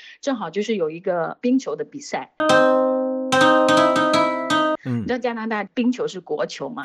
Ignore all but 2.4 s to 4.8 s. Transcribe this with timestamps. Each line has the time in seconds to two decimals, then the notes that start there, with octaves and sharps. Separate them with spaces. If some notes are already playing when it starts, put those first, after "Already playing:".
Already playing: D#4
2.49 C4
3.32 C4
3.41 D#4
3.68 D#4
3.77 E4
3.96 D#4
4.13 E4
4.50 D#4